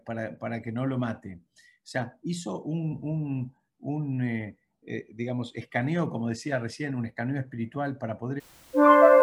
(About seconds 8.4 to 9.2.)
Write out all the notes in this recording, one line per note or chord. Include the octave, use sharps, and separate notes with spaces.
D4 C5
D6
C6
E5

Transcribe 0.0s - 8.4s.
para, que no lo mate. O sea, hizo un, un, eh, eh, digamos, escaneo, como decía recién, un escaneo espiritual para poder